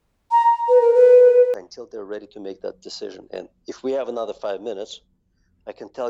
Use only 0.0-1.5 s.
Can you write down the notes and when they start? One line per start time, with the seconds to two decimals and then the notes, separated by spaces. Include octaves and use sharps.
0.31 A#5
0.69 B4
0.81 A#4
0.94 B4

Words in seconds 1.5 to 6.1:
until they're ready to make that decision. And if we have another five minutes, I can tell